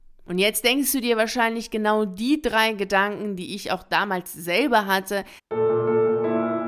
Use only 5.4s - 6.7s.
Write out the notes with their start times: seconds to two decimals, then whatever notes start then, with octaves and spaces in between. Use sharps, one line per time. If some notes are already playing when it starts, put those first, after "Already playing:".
5.51 A#2 A4
5.69 A#2
5.87 A#2 A4
6.06 A#2
6.24 A#2 E4
6.42 A#2